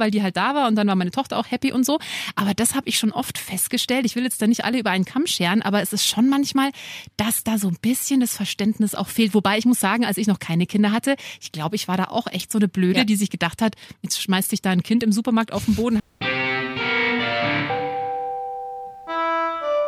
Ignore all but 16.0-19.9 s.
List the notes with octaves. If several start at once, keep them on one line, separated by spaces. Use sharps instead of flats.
C4 G4
B3 A#4
D5 F5
A2 D3
B4 G5
E4
D5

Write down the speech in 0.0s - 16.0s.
weil die halt da war und dann war meine Tochter auch happy und so. Aber das habe ich schon oft festgestellt. Ich will jetzt da nicht alle über einen Kamm scheren, aber es ist schon manchmal, dass da so ein bisschen das Verständnis auch fehlt. Wobei ich muss sagen, als ich noch keine Kinder hatte, ich glaube, ich war da auch echt so eine Blöde, Ja. die sich gedacht hat, jetzt schmeißt sich da ein Kind im Supermarkt auf den Boden,